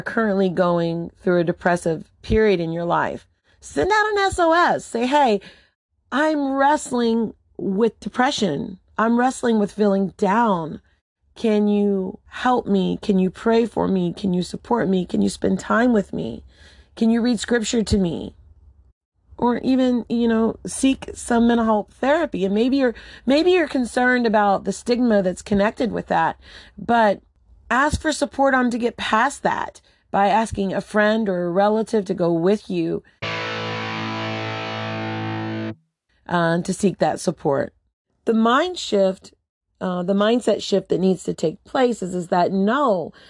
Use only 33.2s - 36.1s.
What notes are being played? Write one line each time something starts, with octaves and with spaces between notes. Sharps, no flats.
A2 E3